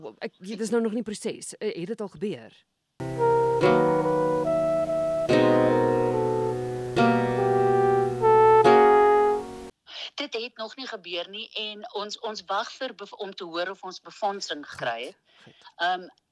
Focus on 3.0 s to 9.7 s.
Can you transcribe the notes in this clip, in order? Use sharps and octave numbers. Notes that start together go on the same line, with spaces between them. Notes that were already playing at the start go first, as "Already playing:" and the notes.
Already playing: C3 E3
A#4
D#3 F#3 A#3 B4
B4
E5
E5
B2 G#3 C4 D#4 D#5
A#4
A4
B2 G3 A#3
G4
A4
A#3 C#4 F#4 G#4 A#4